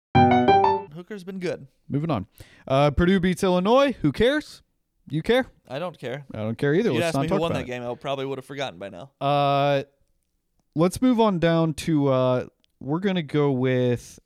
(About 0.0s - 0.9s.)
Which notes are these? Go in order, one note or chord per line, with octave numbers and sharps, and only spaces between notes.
B2 G5
F#5
G3 G5
A5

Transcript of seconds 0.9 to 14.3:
been, hooker's been good Moving on. Uh, Purdue beats Illinois. Who cares? You care? i don't care I don't care either. If you'd Let's asked me who won that game, I probably would have forgotten by now. Uh, let's move on down to. Uh, we're gonna go with.